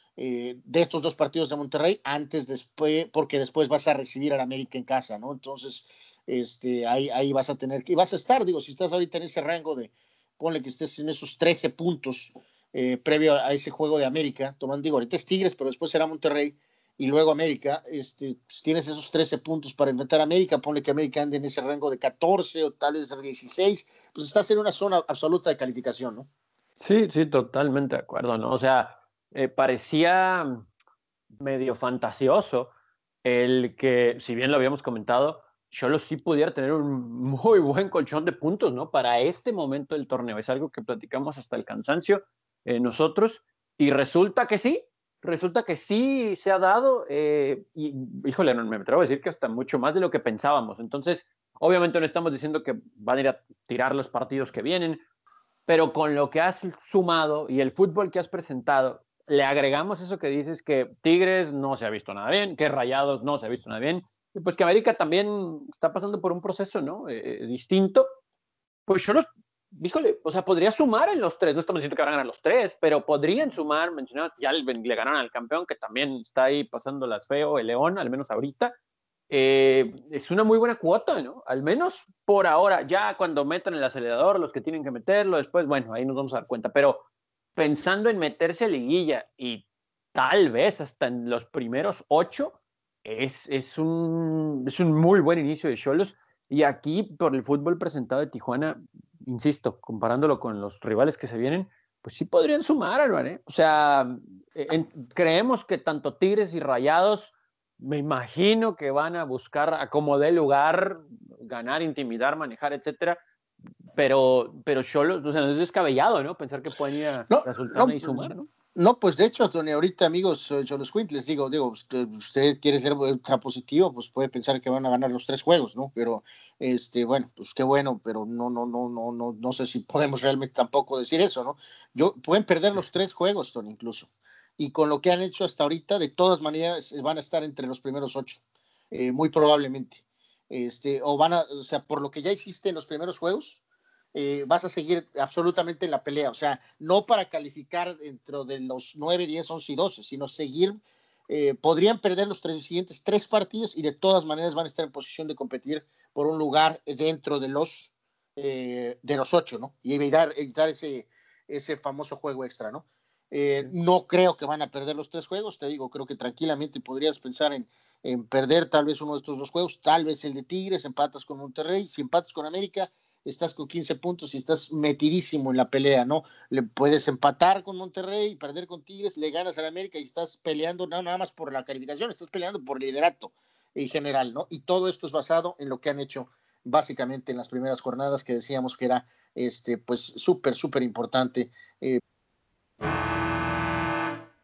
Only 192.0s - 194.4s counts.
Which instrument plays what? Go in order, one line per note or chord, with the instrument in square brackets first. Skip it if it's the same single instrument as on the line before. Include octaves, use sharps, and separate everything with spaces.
[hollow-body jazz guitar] B1 E2 D#3 [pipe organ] A#2 E3 D4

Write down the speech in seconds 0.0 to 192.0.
eh, de estos dos partidos de Monterrey antes, después, porque después vas a recibir al América en casa, ¿no? Entonces, este, ahí, ahí vas a tener que, y vas a estar, digo, si estás ahorita en ese rango de, ponle que estés en esos 13 puntos eh, previo a ese juego de América, tomando, digo, ahorita es Tigres, pero después será Monterrey y luego América, este, pues tienes esos 13 puntos para inventar América, ponle que América ande en ese rango de 14 o tal vez 16, pues estás en una zona absoluta de calificación, ¿no? Sí, sí, totalmente de acuerdo, ¿no? O sea, eh, parecía medio fantasioso el que, si bien lo habíamos comentado, Cholo sí pudiera tener un muy buen colchón de puntos, ¿no? Para este momento del torneo. Es algo que platicamos hasta el cansancio eh, nosotros. Y resulta que sí, resulta que sí se ha dado. Eh, y, híjole, no me atrevo a decir que hasta mucho más de lo que pensábamos. Entonces, obviamente no estamos diciendo que van a ir a tirar los partidos que vienen, pero con lo que has sumado y el fútbol que has presentado, le agregamos eso que dices que Tigres no se ha visto nada bien, que Rayados no se ha visto nada bien, y pues que América también está pasando por un proceso, ¿no? Eh, distinto. Pues yo los, híjole, o sea, podría sumar en los tres, no estamos diciendo que van a ganar los tres, pero podrían sumar, mencionabas, ya le, le ganaron al campeón, que también está ahí pasando las feo, el León, al menos ahorita. Eh, es una muy buena cuota, ¿no? Al menos por ahora, ya cuando metan el acelerador, los que tienen que meterlo, después, bueno, ahí nos vamos a dar cuenta, pero pensando en meterse a liguilla y tal vez hasta en los primeros ocho, es, es, un, es un muy buen inicio de Cholos. Y aquí, por el fútbol presentado de Tijuana, insisto, comparándolo con los rivales que se vienen, pues sí podrían sumar, Álvaro. ¿eh? O sea, creemos que tanto Tigres y Rayados, me imagino que van a buscar a como dé lugar, ganar, intimidar, manejar, etcétera pero, pero solo, o sea, no es descabellado, ¿no? Pensar que pueden ir a y sumar, ¿no? No, pues de hecho, Tony, ahorita amigos, yo los Quint, les digo, digo, usted, usted, quiere ser ultra positivo, pues puede pensar que van a ganar los tres juegos, ¿no? Pero, este, bueno, pues qué bueno, pero no, no, no, no, no, no sé si podemos realmente tampoco decir eso, ¿no? Yo, pueden perder los tres juegos, Tony, incluso. Y con lo que han hecho hasta ahorita, de todas maneras, van a estar entre los primeros ocho, eh, muy probablemente. Este, o van a, o sea, por lo que ya hiciste en los primeros juegos, eh, vas a seguir absolutamente en la pelea. O sea, no para calificar dentro de los 9, 10, 11 y 12, sino seguir. Eh, podrían perder los tres, siguientes tres partidos y de todas maneras van a estar en posición de competir por un lugar dentro de los eh, de los ocho, ¿no? Y evitar, evitar ese, ese famoso juego extra, ¿no? no creo que van a perder los tres juegos, te digo, creo que tranquilamente podrías pensar en, en, perder tal vez uno de estos dos juegos, tal vez el de Tigres, empatas con Monterrey, si empatas con América, estás con 15 puntos y estás metidísimo en la pelea, ¿no? Le puedes empatar con Monterrey, perder con Tigres, le ganas al América y estás peleando no nada más por la calificación, estás peleando por liderato en general, ¿no? Y todo esto es basado en lo que han hecho básicamente en las primeras jornadas que decíamos que era este pues súper súper importante eh,